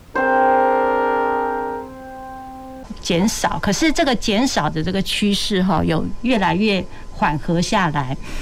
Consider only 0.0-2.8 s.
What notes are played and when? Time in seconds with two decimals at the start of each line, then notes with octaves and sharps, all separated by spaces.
0.15 C4 D4 G#4 A#4 C5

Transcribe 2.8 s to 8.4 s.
减少，可是这个减少的这个趋势哈，有越来越缓和下来。